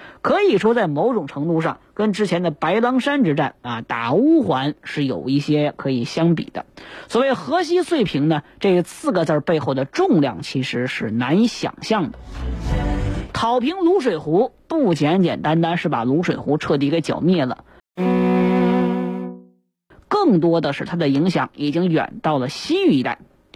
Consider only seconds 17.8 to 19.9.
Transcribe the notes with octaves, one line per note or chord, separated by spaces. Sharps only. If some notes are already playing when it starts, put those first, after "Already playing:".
F#3 B3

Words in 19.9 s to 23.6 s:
更多的是它的影响已经远到了西域一带。